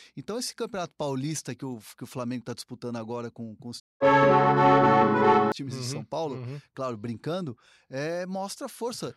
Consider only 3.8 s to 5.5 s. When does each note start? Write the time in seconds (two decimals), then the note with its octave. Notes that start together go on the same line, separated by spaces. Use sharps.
4.02 C#3 A4 C#5
4.23 G#3
4.29 F#4 A4
4.41 C#3
4.55 F#4 A4
4.61 C#4
4.81 A2 F#4 A4
5.01 G#3
5.13 B4
5.21 F#4 G#4 A4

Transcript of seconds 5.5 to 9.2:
times uhum, de São Paulo, uhum. claro, brincando, é, mostra força.